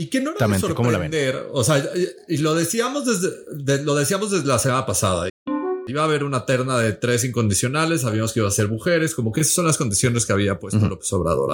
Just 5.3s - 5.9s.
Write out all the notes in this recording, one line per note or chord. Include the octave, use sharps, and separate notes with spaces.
C4 D4
F#4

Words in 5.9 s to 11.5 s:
Iba a haber una terna de tres incondicionales. Sabíamos que iba a ser mujeres, como que esas son las condiciones que había puesto López Obrador.